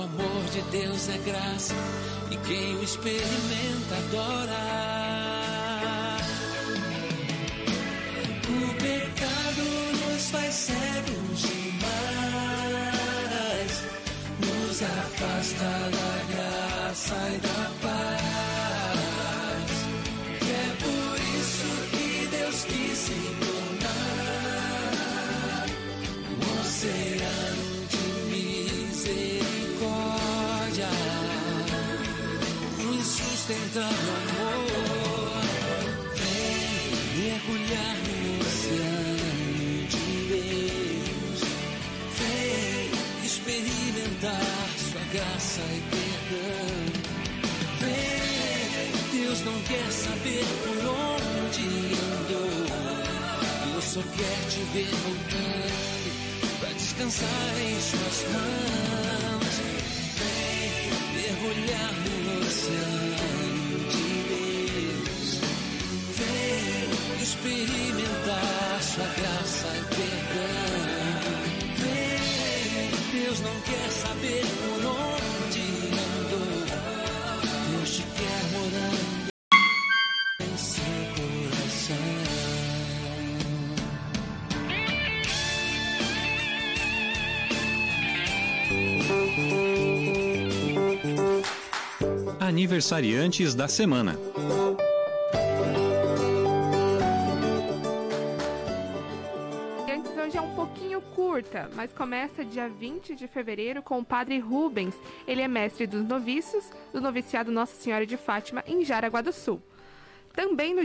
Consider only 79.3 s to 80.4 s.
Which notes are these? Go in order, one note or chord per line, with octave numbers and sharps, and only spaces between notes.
C#6 C7 C#7
G6